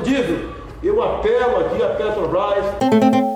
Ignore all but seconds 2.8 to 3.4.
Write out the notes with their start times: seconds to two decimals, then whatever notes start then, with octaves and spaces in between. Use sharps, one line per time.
2.81 C4
2.92 A3
3.01 C4
3.13 C4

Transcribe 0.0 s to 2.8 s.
do diesel. Eu apelo aqui à Petrobras,